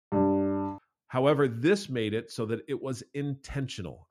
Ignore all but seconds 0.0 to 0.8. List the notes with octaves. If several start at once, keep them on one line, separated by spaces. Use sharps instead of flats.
G2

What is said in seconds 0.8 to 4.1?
However, this made it so that it was intentional.